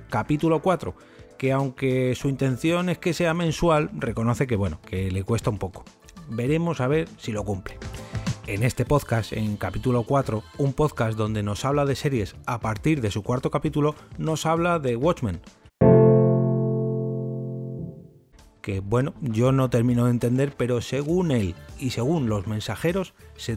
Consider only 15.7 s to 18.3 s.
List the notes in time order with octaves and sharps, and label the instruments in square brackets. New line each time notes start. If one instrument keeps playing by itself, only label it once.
[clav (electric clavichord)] C3 F3 A3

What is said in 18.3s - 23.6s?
que bueno, yo no termino de entender, pero según él y según los mensajeros, se